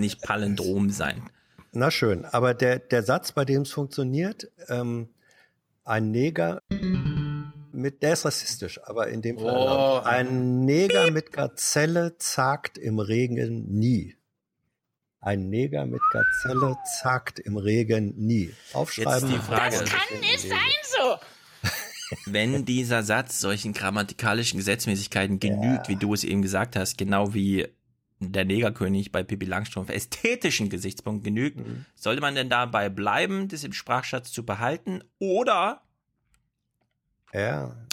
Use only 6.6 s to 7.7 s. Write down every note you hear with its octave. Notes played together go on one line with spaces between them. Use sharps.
G3
F#3
C3
D3
D3